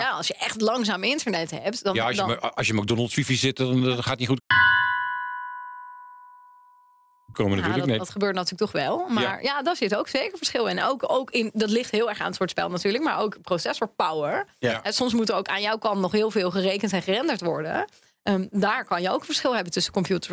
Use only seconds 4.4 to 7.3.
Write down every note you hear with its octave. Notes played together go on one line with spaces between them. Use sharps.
B5 C6 F#6 G#6 A6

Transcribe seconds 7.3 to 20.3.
komen ja, natuurlijk. dat, Nee. dat gebeurt natuurlijk toch wel. Maar Ja. ja. daar zit ook zeker verschil in. Ook, ook in. Dat ligt heel erg aan het soort spel natuurlijk, maar ook processor power. Ja. En soms moet er ook aan jouw kant nog heel veel gerekend en gerenderd worden. Ehm, daar kan je ook verschil hebben tussen computers.